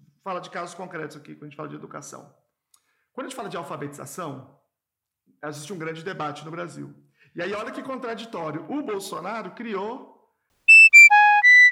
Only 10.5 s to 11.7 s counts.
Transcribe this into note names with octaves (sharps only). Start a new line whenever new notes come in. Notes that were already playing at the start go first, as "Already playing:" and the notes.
E7
D7
G#5
B6